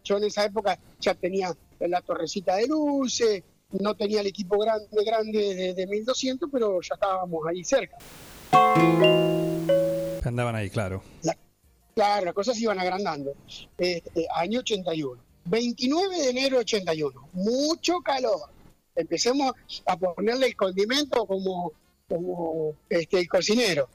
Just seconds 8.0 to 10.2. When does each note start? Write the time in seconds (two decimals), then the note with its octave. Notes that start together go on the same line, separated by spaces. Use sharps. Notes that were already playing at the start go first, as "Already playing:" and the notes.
8.53 A3 C5 F#5 C#6
8.75 E3 F4
9.00 F#4 D#5 F7
9.69 C#5